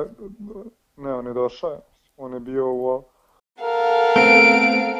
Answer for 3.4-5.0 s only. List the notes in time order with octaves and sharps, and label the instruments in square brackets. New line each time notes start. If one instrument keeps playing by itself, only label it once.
[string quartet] A4 F5 F#5 [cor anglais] A#4
[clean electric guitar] A3 B3 C4 [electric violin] D7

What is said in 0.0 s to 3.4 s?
E, Ne, on je došao. On je bio u,